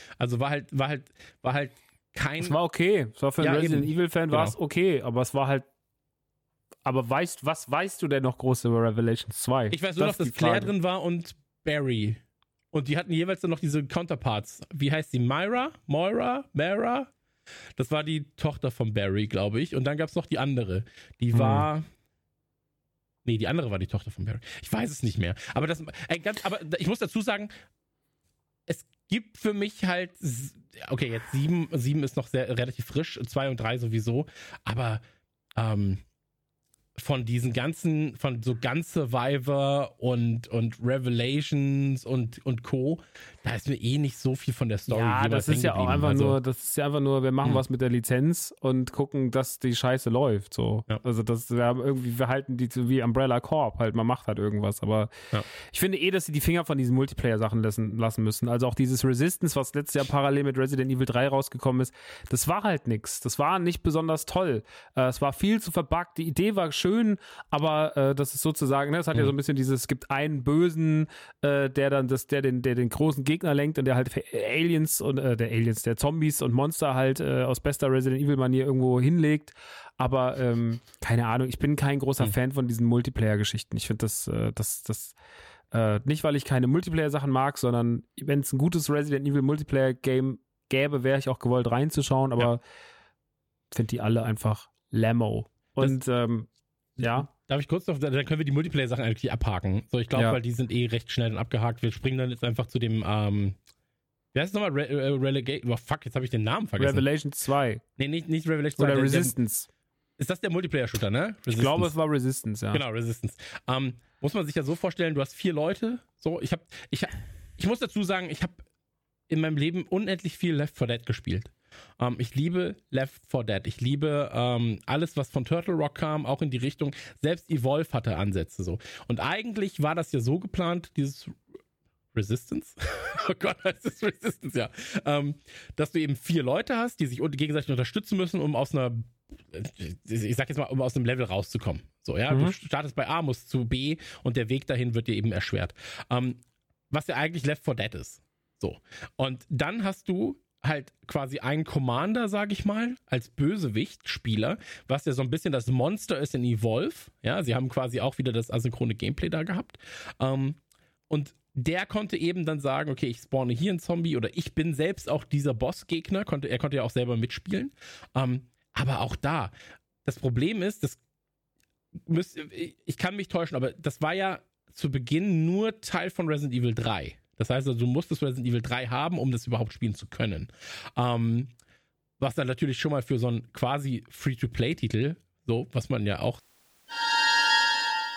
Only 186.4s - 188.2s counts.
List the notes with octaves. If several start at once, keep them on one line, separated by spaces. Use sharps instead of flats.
A5 A#5 F6 G6 G#6 A#6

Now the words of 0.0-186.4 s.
Also war halt, war halt, war halt kein. Es war okay. Es war für einen Ja, Resident eben. Evil Fan war es Genau. okay, aber es war halt. Aber weißt, was weißt du denn noch groß über Revelations 2? ich weiß nur die dass Claire Frage. drin war und Barry. Und die hatten jeweils dann noch diese Counterparts. Wie heißt die? Myra? Moira? Mara? Das war die Tochter von Barry, glaube ich. Und dann gab es noch die andere. Die war. Nee, die andere war die Tochter von Barry. Ich weiß es nicht mehr. Aber das, ey, ganz, aber ich muss dazu sagen, es gibt für mich halt, okay, jetzt sieben, sieben ist noch sehr relativ frisch, zwei und drei sowieso, aber ähm, von diesen ganzen, von so ganz Survivor und, und Revelations und, und Co., da ist mir eh nicht so viel von der Story Ja, das ist ja auch einfach geblieben. nur, das ist ja einfach nur, wir machen Hm. was mit der Lizenz und gucken, dass die Scheiße läuft. So. Ja. Also das, wir haben irgendwie, wir halten die wie Umbrella Corp, halt, man macht halt irgendwas. Aber Ja. ich finde eh, dass sie die Finger von diesen Multiplayer-Sachen lassen, lassen müssen. Also auch dieses Resistance, was letztes Jahr parallel mit Resident Evil 3 rausgekommen ist, das war halt nix. Das war nicht besonders toll. Äh, es war viel zu verbuggt. Die Idee war schön, aber äh, das ist sozusagen, ne, es hat ja so ein bisschen dieses, es gibt einen Bösen, äh, der dann das, der den, der den großen Gegner lenkt und der halt Aliens und äh, der Aliens, der Zombies und Monster halt äh, aus bester Resident Evil Manier irgendwo hinlegt. Aber ähm, keine Ahnung, ich bin kein großer Fan von diesen Multiplayer-Geschichten. Ich finde das, äh, das, das äh, nicht, weil ich keine Multiplayer-Sachen mag, sondern wenn es ein gutes Resident Evil Multiplayer-Game gäbe, wäre ich auch gewollt reinzuschauen, aber finde die alle einfach Lamo. Und ähm, ja, Darf ich kurz noch, dann können wir die Multiplayer-Sachen eigentlich abhaken. So, ich glaube, Ja. weil die sind eh recht schnell dann abgehakt. Wir springen dann jetzt einfach zu dem, ähm, wie heißt es nochmal? Re äh, Relegate, oh fuck, jetzt habe ich den Namen vergessen. Revelation 2 nee, nicht, nicht Revelation. oder der- der- Resistance. Ist das der Multiplayer-Shooter, ne? Resistance. Ich glaube, es war Resistance, ja. Genau, Resistance. Ähm, muss man sich ja so vorstellen, du hast vier Leute. So, ich habe, ich, hab- ich muss dazu sagen, ich habe in meinem Leben unendlich viel Left 4 Dead gespielt. Ähm, ich liebe Left 4 Dead. Ich liebe ähm, alles, was von Turtle Rock kam, auch in die Richtung. Selbst Evolve hatte Ansätze so. Und eigentlich war das ja so geplant, dieses Resistance? oh Gott, heißt das Resistance, ja. Ähm, dass du eben vier Leute hast, die sich gegenseitig unterstützen müssen, um aus einer, ich sag jetzt mal, um aus einem Level rauszukommen. So, ja, du startest bei A, musst zu B und der Weg dahin wird dir eben erschwert. Ähm, was ja eigentlich Left 4 Dead ist. So. Und dann hast du halt quasi einen Commander, sag ich mal, als Bösewicht-Spieler, was ja so ein bisschen das Monster ist in Evolve. Ja, sie haben quasi auch wieder das asynchrone Gameplay da gehabt. Ähm, und der konnte eben dann sagen, okay, ich spawne hier einen Zombie oder ich bin selbst auch dieser Bossgegner. Konnte, er konnte ja auch selber mitspielen. Ähm, aber auch da, das Problem ist, das müsst, ich kann mich täuschen, aber das war ja zu Beginn nur Teil von Resident Evil 3. Das heißt also, du musstest Resident Evil 3 haben, um das überhaupt spielen zu können. Ähm, was dann natürlich schon mal für so einen quasi Free-to-Play-Titel, so, was man ja auch